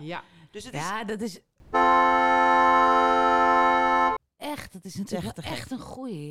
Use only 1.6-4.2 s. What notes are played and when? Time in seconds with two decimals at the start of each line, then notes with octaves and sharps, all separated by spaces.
1.74 C4 F4 A4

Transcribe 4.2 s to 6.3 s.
echt, dat is natuurlijk echt echt een goeie.